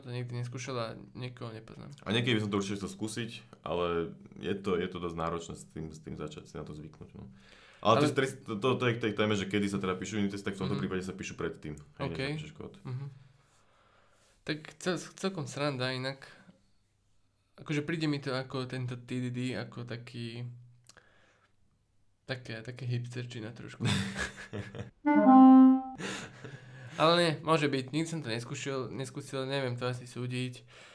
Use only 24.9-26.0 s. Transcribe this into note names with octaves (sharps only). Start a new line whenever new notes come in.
D4
G#3
C4